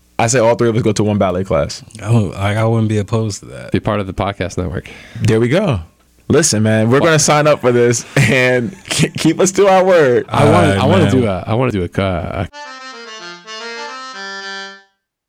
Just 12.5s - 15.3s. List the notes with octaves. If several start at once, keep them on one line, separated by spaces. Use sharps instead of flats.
D4
C4
C4
A#3
A3
F3
A3
A#3
D4
C4
G3
G3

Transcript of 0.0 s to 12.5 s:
I say all three of us go to one ballet class. I, I wouldn't be opposed to that. Be part of the podcast network. There we go. Listen, man, we're gonna sign up for this and keep us to our word. I want, Alright, I want to do a, I want to do a, cu- a